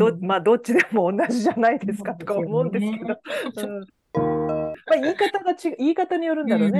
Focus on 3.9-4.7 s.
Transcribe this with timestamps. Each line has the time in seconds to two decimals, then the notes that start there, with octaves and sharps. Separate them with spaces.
4.15 D#2 D#3 A#3 F4 A#4
4.49 D#5